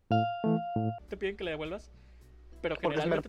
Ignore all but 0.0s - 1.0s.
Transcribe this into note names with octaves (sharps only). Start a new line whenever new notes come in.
A2 F5
E3 A3
A2